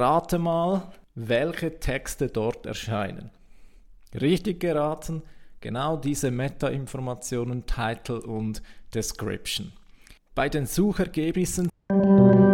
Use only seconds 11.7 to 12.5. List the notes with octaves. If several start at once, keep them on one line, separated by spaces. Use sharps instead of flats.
G3
G3
B2
G3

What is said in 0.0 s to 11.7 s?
rate mal, welche Texte dort erscheinen. Richtig geraten, genau diese Meta-Informationen, Title und Description. Bei den Suchergebnissen